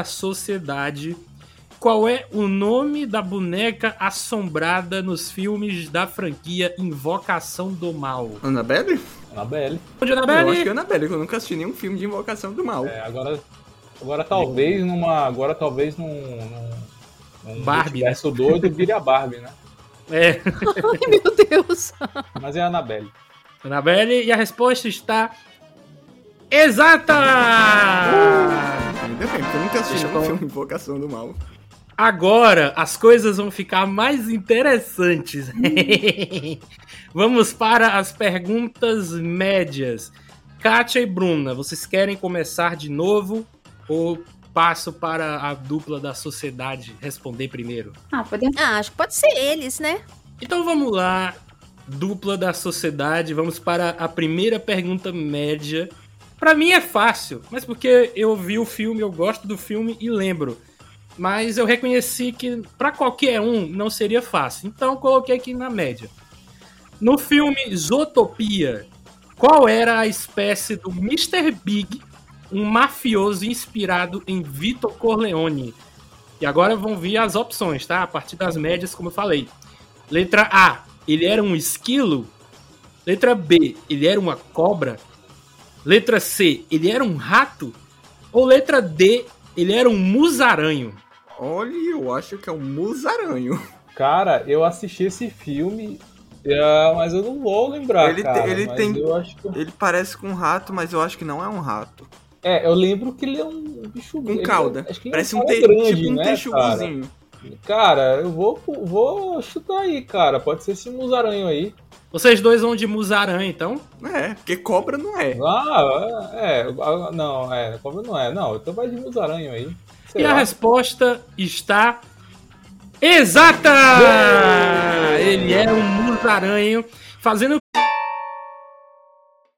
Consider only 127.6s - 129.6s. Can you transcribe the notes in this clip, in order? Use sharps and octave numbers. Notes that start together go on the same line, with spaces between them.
C#5 D5 A5 A#5